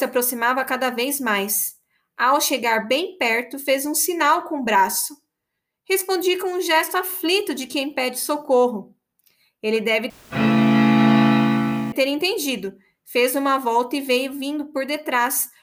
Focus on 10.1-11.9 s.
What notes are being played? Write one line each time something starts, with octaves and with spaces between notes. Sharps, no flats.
C#3 E3 A3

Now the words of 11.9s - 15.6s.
ter entendido. Fez uma volta e veio vindo por detrás